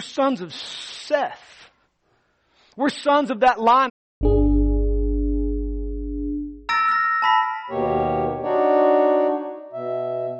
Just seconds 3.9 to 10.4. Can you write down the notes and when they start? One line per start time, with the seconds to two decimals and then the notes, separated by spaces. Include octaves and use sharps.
4.21 G1 D4 G#4
6.69 A#5 E6 A6 A#6 D7
6.88 F6 A#6
7.22 A5 B5 B6
7.70 D#2 B2 A#3 G4 C#5
8.43 D4 D#4 F#4 C#5 D5
9.73 B2 E5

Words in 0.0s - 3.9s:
sons of Seth. We're sons of that line